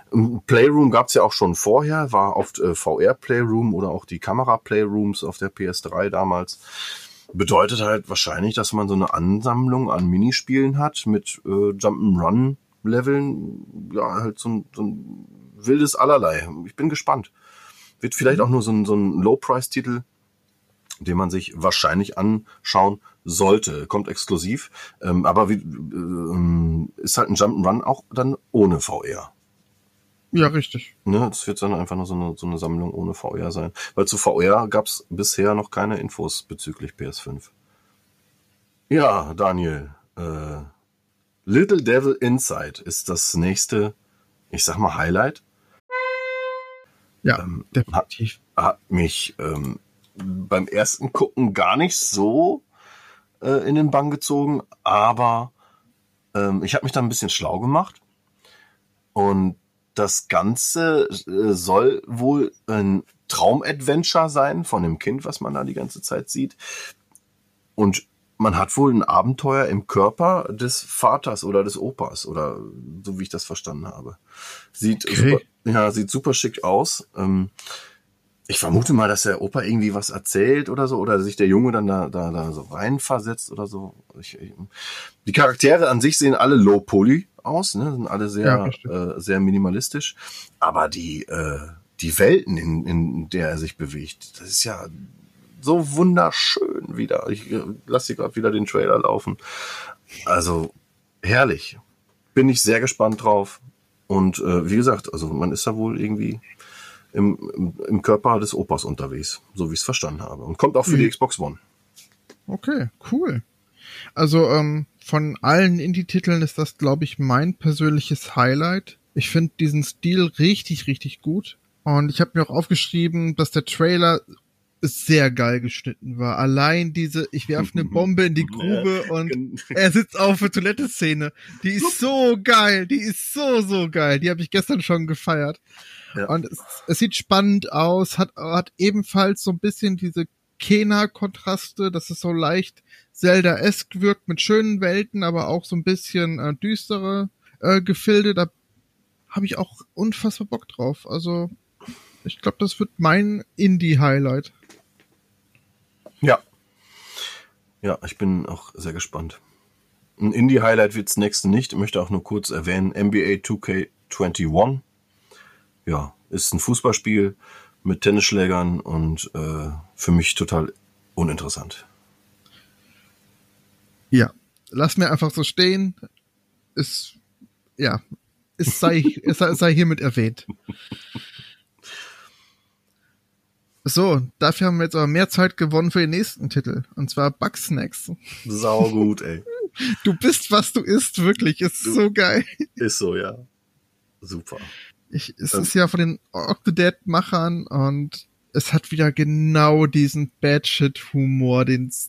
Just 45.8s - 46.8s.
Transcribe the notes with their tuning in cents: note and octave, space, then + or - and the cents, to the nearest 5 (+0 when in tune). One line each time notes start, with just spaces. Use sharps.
C5 -25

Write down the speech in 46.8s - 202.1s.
Ja, ähm, definitiv. Hat, hat mich ähm, beim ersten Gucken gar nicht so äh, in den Bann gezogen, aber ähm, ich habe mich da ein bisschen schlau gemacht. Und das Ganze äh, soll wohl ein Traumadventure sein von dem Kind, was man da die ganze Zeit sieht. Und man hat wohl ein Abenteuer im Körper des Vaters oder des Opas oder so wie ich das verstanden habe. Sieht okay. super, ja, sieht super schick aus. Ähm, ich vermute mal, dass der Opa irgendwie was erzählt oder so, oder sich der Junge dann da, da, da so reinversetzt oder so. Ich, ich, die Charaktere an sich sehen alle low poly aus, ne? sind alle sehr, ja, äh, sehr minimalistisch. Aber die, äh, die Welten, in, in der er sich bewegt, das ist ja so wunderschön wieder. Ich äh, lasse hier gerade wieder den Trailer laufen. Also herrlich. Bin ich sehr gespannt drauf. Und äh, wie gesagt, also man ist da wohl irgendwie im, im, Körper des Opas unterwegs, so wie ich es verstanden habe. Und kommt auch für mhm. die Xbox One. Okay, cool. Also ähm, von allen Indie-Titeln ist das, glaube ich, mein persönliches Highlight. Ich finde diesen Stil richtig, richtig gut. Und ich habe mir auch aufgeschrieben, dass der Trailer sehr geil geschnitten war. Allein diese, ich werfe eine Bombe in die Grube und er sitzt auf der Toilette-Szene. Die ist so geil, die ist so, so geil. Die habe ich gestern schon gefeiert. Ja. Und es, es, sieht spannend aus, hat, hat ebenfalls so ein bisschen diese Kena-Kontraste, dass es so leicht Zelda-esque wirkt mit schönen Welten, aber auch so ein bisschen äh, düstere äh, Gefilde. Da habe ich auch unfassbar Bock drauf. Also ich glaube, das wird mein Indie-Highlight. Ja. Ja, ich bin auch sehr gespannt. Ein Indie-Highlight wird's nächste nicht. Ich möchte auch nur kurz erwähnen, NBA 2K21 ja, ist ein Fußballspiel mit Tennisschlägern und äh, für mich total uninteressant. Ja, lass mir einfach so stehen. Ist, ja, es sei, es sei hiermit erwähnt. So, dafür haben wir jetzt aber mehr Zeit gewonnen für den nächsten Titel. Und zwar Bugsnacks. Sau gut, ey. Du bist, was du isst, wirklich. Ist du, so geil. Ist so, ja. Super. Ich, es ist ja von den Octodad-Machern und es hat wieder genau diesen Bad-Shit-Humor, den,